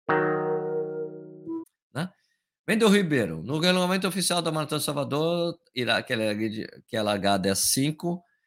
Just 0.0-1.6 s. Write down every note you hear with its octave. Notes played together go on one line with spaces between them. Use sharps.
D#3 F#3 A#4
E4